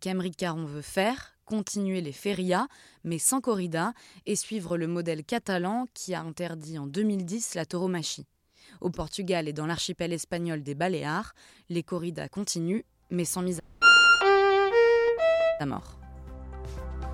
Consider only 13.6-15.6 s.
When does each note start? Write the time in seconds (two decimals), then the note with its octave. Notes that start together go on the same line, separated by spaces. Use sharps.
13.82 F6
14.24 G4
14.73 A#4
15.20 E5